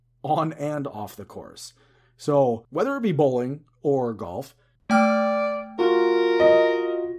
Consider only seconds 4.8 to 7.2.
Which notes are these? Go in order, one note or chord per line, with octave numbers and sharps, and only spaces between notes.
A3 D5 G5 F6
F4 F#4 A#4
D#5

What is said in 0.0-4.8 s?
on and off the course. So, whether it be bowling or golf,